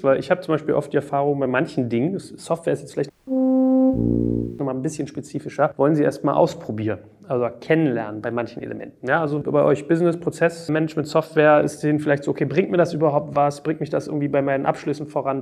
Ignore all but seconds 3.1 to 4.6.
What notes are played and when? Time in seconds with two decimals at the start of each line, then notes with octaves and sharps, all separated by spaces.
3.29 C4
3.93 A#1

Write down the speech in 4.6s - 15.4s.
nochmal ein bisschen spezifischer, wollen sie erst mal ausprobieren, also kennenlernen bei manchen Elementen. Ja, also bei euch Business, Prozess, Management, Software ist denen vielleicht so, okay, bringt mir das überhaupt was? Bringt mich das irgendwie bei meinen Abschlüssen voran?